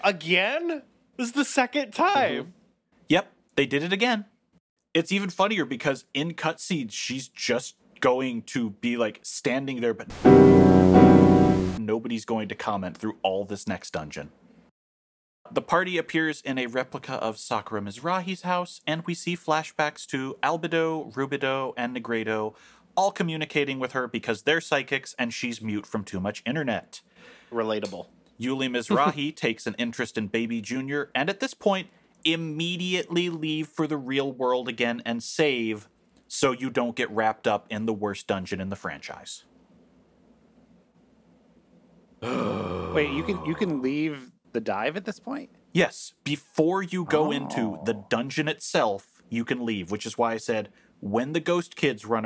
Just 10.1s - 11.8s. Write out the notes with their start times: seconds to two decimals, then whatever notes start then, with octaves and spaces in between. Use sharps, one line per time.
10.25 F#2 C3 D#3 G3 B3 F#4
10.94 C3 D#3 G3 B3 F#4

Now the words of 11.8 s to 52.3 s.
nobody's going to comment through all this next dungeon. The party appears in a replica of Sakura Mizrahi's house, and we see flashbacks to Albedo, Rubedo, and Nigredo all communicating with her because they're psychics and she's mute from too much internet. Relatable. Yuli Mizrahi takes an interest in Baby Junior, and at this point, immediately leave for the real world again and save so you don't get wrapped up in the worst dungeon in the franchise. Wait, you can you can leave the dive at this point? Yes, before you go into oh. the Oh. dungeon itself, you can leave, which is why I said when the ghost kids run